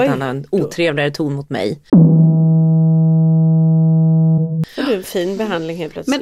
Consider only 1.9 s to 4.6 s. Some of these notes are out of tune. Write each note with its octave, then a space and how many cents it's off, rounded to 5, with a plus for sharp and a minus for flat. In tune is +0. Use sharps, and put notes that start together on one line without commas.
E3 -40